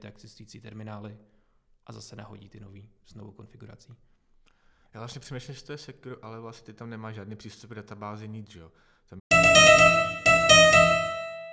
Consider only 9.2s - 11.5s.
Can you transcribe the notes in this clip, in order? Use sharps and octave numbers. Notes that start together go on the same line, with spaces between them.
E5
E5
D#5
E5
E5
E5
D#5
E5